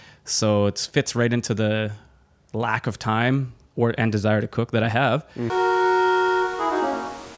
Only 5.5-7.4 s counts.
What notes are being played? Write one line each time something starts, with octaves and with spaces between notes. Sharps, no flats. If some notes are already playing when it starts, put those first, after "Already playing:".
Already playing: F#4 A#4
E4 G#4
D#4 F#4
A#3 C#4